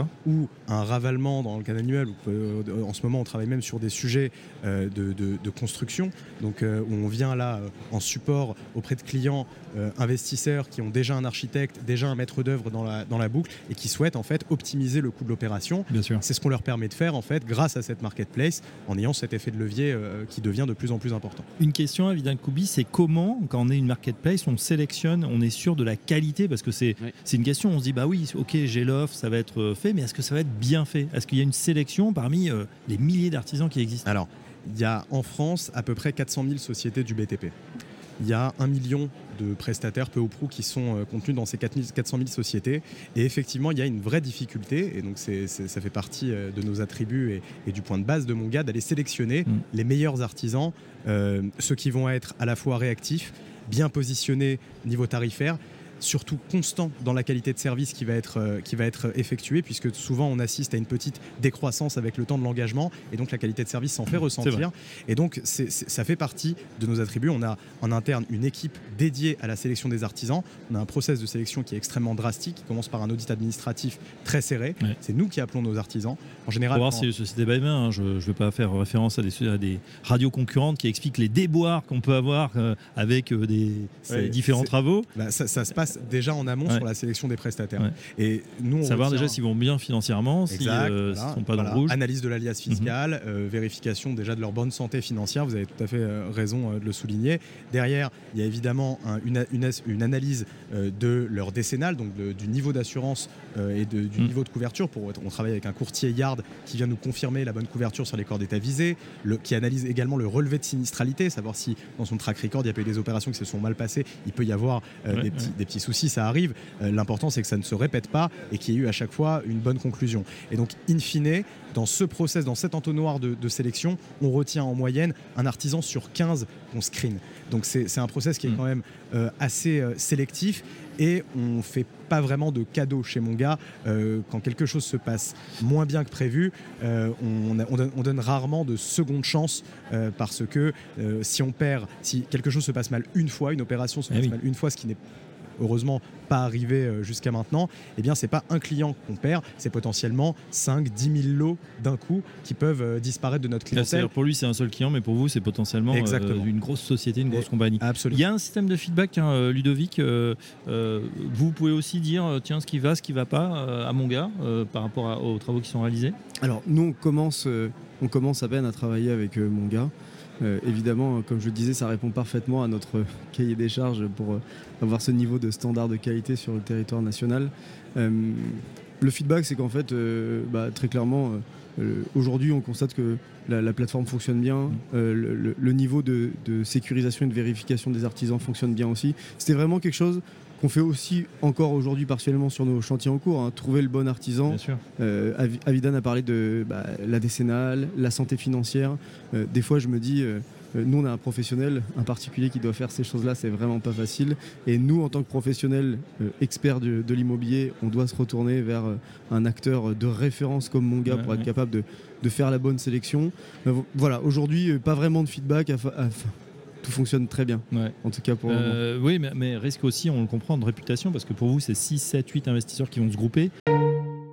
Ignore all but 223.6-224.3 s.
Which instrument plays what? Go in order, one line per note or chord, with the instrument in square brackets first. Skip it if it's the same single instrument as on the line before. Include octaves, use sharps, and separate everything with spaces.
[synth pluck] D3 A#4